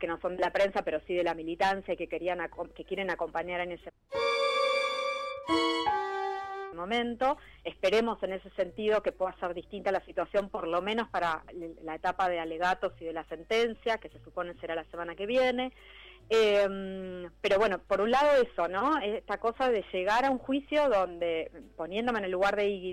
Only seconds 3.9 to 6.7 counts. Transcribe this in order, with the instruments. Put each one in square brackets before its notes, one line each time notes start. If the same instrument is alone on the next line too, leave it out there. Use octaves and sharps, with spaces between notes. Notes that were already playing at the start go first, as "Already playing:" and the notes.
[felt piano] A#4 [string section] C5 C#5 D6
[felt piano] E4 A#4 [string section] B5 C#6
[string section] G4 [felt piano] G#5